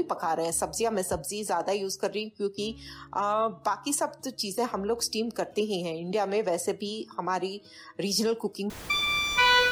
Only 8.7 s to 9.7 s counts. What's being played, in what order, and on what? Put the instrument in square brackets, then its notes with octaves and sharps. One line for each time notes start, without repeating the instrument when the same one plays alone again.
[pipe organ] D6
B4